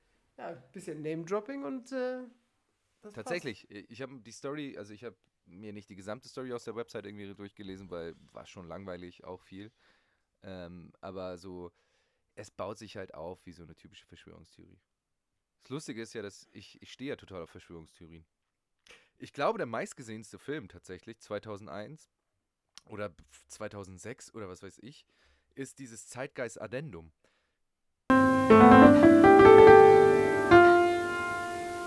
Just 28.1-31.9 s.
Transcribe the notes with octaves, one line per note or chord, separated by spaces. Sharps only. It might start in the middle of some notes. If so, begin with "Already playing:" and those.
Already playing: C4
A3
B3
C4
D4
E4
G4
G4
A4
A4
G4
F4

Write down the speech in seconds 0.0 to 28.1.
Ja, ein bisschen Name-Dropping und äh, Tatsächlich, passt. ich habe die Story, also ich habe mir nicht die gesamte Story aus der Website irgendwie durchgelesen, weil war schon langweilig, auch viel. Ähm, aber so, es baut sich halt auf wie so eine typische Verschwörungstheorie. Das Lustige ist ja, dass ich, ich stehe ja total auf Verschwörungstheorien. Ich glaube, der meistgesehenste Film tatsächlich, 2001 oder 2006 oder was weiß ich, ist dieses Zeitgeist Addendum.